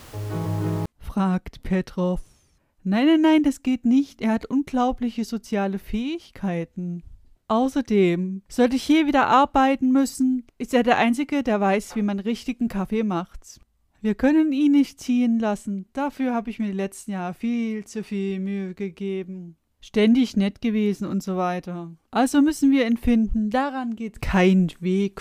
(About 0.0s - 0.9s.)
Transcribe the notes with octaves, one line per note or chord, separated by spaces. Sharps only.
G#2
E3 G#3 D#4 F#4
G#2
E3 G#3 D#4 F#4